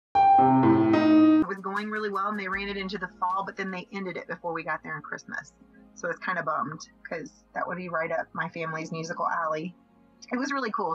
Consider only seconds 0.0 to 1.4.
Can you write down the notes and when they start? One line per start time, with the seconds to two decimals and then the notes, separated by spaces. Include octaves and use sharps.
0.15 G5
0.38 C3
0.63 A2
0.93 D#4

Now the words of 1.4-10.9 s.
it was going really well, and they ran it into the fall, but then they ended it before we got there in Christmas. So it's kind of bummed because that would be right up my family's musical alley. It was really cool.